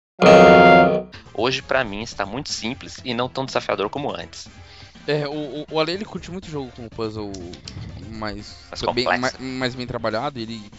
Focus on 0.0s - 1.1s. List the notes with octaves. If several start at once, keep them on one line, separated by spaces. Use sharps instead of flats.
B1 F2 D#3 F#3 F5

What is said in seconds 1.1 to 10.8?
Hoje, pra mim, está muito simples e não tão desafiador como antes. É, o, o, Ale ele curte muito jogo com puzzle mais, Mais bem, mais, mais bem trabalhado. Ele